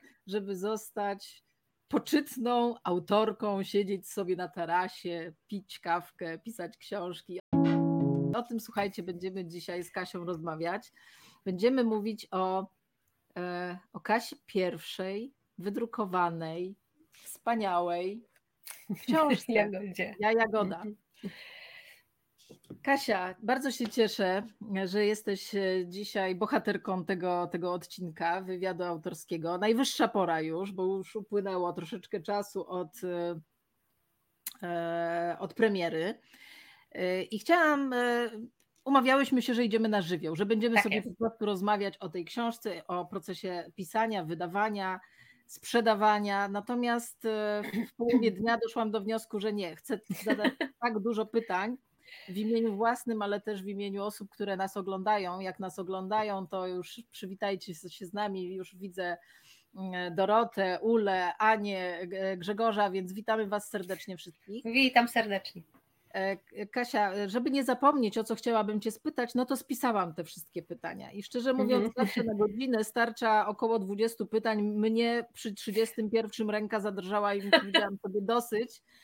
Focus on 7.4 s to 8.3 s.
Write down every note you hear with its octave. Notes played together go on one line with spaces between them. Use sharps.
E3 C#4
C#3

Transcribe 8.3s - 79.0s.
O tym, słuchajcie, będziemy dzisiaj z Kasią rozmawiać. Będziemy mówić o, o Kasi pierwszej, wydrukowanej, wspaniałej, książce. Jagodzie. Ja Jagoda. Mhm. Kasia, bardzo się cieszę, że jesteś e, dzisiaj bohaterką tego, tego odcinka wywiadu autorskiego. Najwyższa pora już, bo już upłynęło troszeczkę czasu od, e, od premiery. E, I chciałam, umawiałyśmy się, że idziemy na żywioł, że będziemy tak sobie jest. po prostu rozmawiać o tej książce, o procesie pisania, wydawania, sprzedawania. Natomiast e, w połowie dnia doszłam do wniosku, że nie, chcę zadać tak dużo pytań w imieniu własnym, ale też w imieniu osób, które nas oglądają. Jak nas oglądają, to już przywitajcie się z nami, już widzę mm, Dorotę, Ulę, Anię, Grzegorza, więc witamy Was serdecznie wszystkich. Witam serdecznie. E, Kasia, żeby nie zapomnieć, o co chciałabym Cię spytać, no to spisałam te wszystkie pytania. I szczerze mówiąc, mm -hmm. zawsze na godzinę starcza około 20 pytań. Mnie przy 31 ręka zadrżała i powiedziałam sobie dosyć,